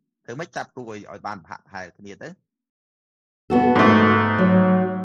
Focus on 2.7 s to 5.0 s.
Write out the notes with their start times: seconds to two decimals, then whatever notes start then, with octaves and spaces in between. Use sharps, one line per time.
3.50 B3 F#4 A4
3.75 G#2 A3
4.38 F#3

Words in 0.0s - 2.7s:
ធ្វើម៉េចចាប់គូឲ្យឲ្យបានប្រហាក់ប្រហែលគ្នាទៅ